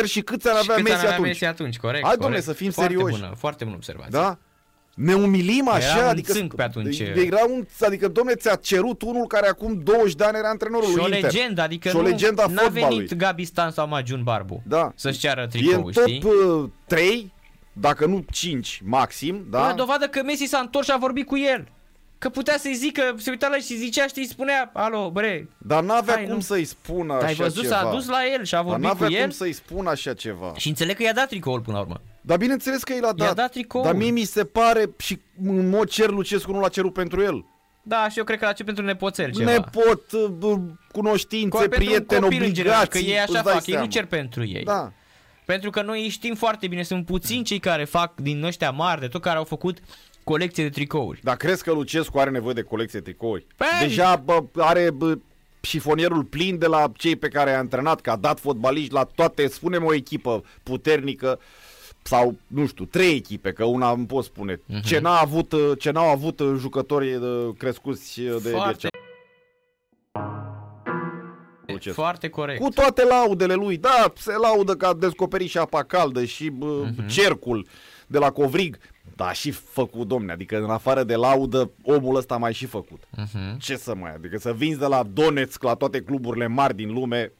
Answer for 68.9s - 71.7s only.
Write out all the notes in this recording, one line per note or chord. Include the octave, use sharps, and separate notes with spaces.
B4
G#2 C#3
E3 F3 A#3 B3 E4